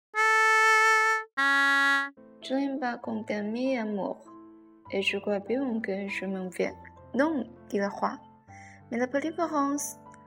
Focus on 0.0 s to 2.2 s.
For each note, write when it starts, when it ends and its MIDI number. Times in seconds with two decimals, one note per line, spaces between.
0.16 1.19 69
1.38 2.04 61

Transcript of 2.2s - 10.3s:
je n'aime pas condamner à mort et je crois bien que je m'en vais. Non, dit le roi. Mais la préférence,